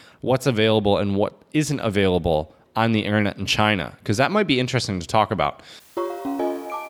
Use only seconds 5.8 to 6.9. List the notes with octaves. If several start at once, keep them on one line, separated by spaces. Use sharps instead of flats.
F4 G4 C#5 A#5 C#6
F5
C#4 F5
F4 A4 D#5 G#5
A5 D6 D7